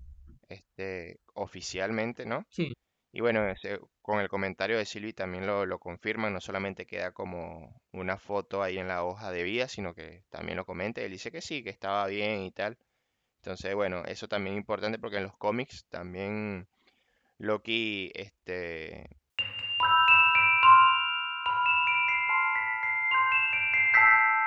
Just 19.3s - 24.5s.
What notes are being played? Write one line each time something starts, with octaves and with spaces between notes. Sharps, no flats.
F7
F7
B5 E6 G6 F7
E7
D7
C6 F6 F7
B5 F6 F7
E7
D7
C7
A5 C6 F6
B6
C7
C6 G6 F7
E7
D7
C7
A5 E6 G6 B6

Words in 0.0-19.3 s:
este, oficialmente, ¿no? Sí, Y bueno, ese- con el comentario de Silvi también lo, lo confirman, no solamente queda como una foto ahí en la hoja de vida, sino que también lo comenta, él dice que sí, que estaba bien y tal. Entonces, bueno, eso también es importante porque en los cómics también Loki este,